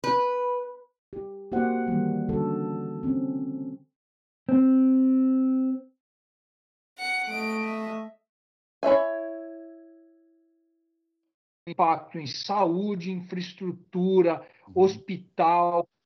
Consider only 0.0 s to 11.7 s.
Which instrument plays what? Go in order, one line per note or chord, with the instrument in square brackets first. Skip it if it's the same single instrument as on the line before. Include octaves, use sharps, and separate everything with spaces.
[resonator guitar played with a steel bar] B4
[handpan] G4
A#3 F#4 G4 C5 F#5
D#3 E3 G3 A#3
D3 G3 C#4 F#4 A4
C4 C#4
[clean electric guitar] C4
[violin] F#5 C#7
[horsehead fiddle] A3 D#5 [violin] D7
[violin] E5
[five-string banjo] E4 C#5 E5 G#5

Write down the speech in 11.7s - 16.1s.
impacto em saúde, infraestrutura, uhum. hospital.